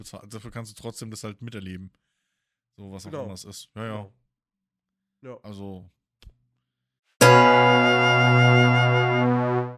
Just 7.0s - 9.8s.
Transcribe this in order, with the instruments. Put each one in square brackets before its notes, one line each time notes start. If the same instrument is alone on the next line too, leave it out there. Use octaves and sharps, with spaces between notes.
[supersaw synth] B2 [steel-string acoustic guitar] C#4 B4 [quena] F5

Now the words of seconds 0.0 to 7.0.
bezahlt, dafür kannst du trotzdem das halt miterleben. So, was auch Genau. immer es ist. Ja, ja. Ja. Also,